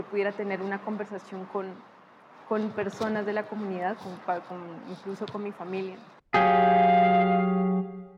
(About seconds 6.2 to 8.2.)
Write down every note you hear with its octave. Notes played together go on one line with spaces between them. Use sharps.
F#3 G4 G#4 F5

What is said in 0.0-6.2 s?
pudiera tener una conversación con, con personas de la comunidad, incluso con mi familia.